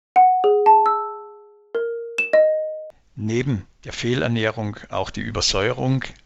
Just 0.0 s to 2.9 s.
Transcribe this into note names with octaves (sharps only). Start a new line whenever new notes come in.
F#5
G#4
A5
E6
A#4
E7
D#5